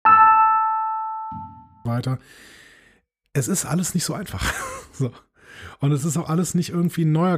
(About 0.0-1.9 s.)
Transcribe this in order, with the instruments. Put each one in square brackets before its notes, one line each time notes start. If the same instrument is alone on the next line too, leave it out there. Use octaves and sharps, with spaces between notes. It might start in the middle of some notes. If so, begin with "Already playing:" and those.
[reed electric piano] A5 E6